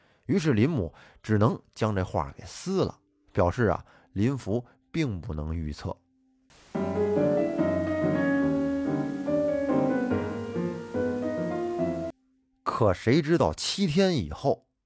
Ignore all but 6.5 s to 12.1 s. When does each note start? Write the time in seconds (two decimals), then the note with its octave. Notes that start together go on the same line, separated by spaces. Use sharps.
6.75 F#2 G3 G4
6.95 G#3 G#4
7.16 D3 F#3 A#3 D4 D5
7.37 E4 E5
7.58 F#2 D#4 D#5
7.87 D#4 D#5
8.01 D3 F#3 A#3
8.15 C#4 C#5
8.42 D#2
8.85 D3 G3 A#3 D#4
9.26 D#2 D4 D5
9.48 C#4 C#5
9.68 D3 G3 A#3 C4 D#4 C5
9.89 B3 B4
10.11 G#2 A#3 A#4
10.52 F3 A#3
10.94 G#2 B3 B4
11.22 D#4 D#5
11.37 F3 A#3
11.50 F4 F5
11.79 F2 E4 E5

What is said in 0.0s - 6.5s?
于是林母只能将这画给撕了，表示啊，林福并不能预测。